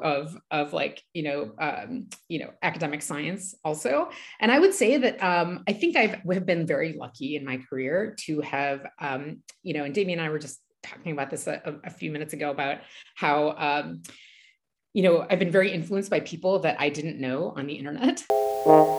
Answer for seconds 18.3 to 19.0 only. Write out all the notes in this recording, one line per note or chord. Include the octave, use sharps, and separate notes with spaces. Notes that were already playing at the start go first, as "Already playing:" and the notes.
Already playing: G#4 C5 E5 G5
D#3 G#4 C5 E5 G5